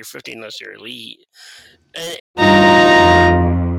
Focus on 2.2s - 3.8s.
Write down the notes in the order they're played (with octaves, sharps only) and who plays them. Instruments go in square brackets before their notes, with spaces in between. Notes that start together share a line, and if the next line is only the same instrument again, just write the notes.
[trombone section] A1 D2 F4 [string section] G2 [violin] D#4 A#5
[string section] F2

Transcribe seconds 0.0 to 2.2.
50 unless you're elite. And,